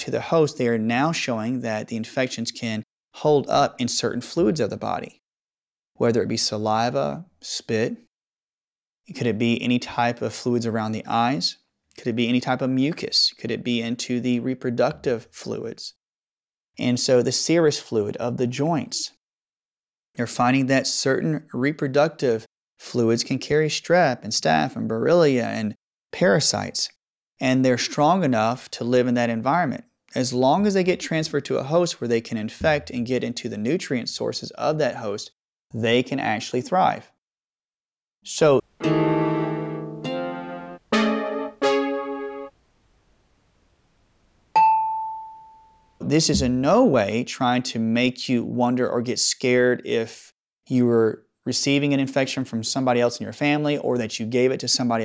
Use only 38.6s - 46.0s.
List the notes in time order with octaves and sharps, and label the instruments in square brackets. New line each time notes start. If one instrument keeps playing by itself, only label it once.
[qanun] D#3 A3 G#4 [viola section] E3 G4
[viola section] F3 [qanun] C4 F5
[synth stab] A3 C#4 G#4 A4 D5 D#5
C#4 G#4 C#5
[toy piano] A5